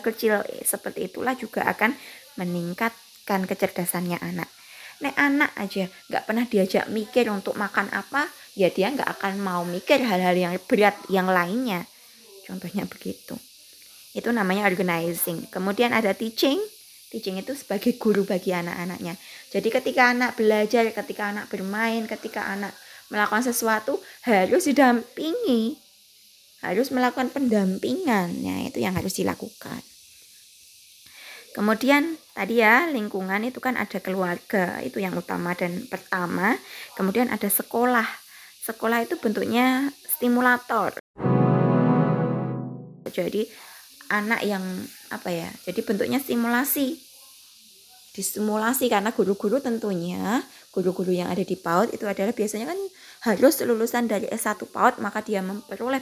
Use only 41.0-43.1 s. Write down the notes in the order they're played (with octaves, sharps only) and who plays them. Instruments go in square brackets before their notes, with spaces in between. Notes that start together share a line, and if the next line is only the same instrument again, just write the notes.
[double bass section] C3 D#3 E3 F#3 G#3 B3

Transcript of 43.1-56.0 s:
Jadi anak yang apa ya? Jadi bentuknya stimulasi distimulasi karena guru-guru tentunya guru-guru yang ada di PAUD itu adalah biasanya kan harus lulusan dari S1 PAUD maka dia memperoleh